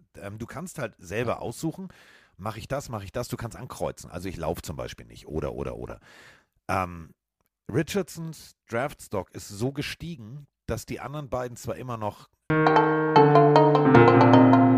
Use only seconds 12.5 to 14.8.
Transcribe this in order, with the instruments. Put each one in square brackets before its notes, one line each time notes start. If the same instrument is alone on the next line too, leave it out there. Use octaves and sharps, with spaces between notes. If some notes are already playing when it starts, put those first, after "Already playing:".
Already playing: [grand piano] D#3
[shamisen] G4
A4
[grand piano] D3 [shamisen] A4
[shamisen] F4
D#4
C4
[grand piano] C3
[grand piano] A#2 [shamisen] A#3
[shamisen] C4
[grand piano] C3
[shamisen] D4
[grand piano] C3 [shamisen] D#4
[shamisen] F4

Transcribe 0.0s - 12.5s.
Ähm, du kannst halt selber aussuchen, mache ich das, mache ich das, du kannst ankreuzen. Also ich laufe zum Beispiel nicht. Oder, oder, oder. Ähm, Richardsons Draftstock ist so gestiegen, dass die anderen beiden zwar immer noch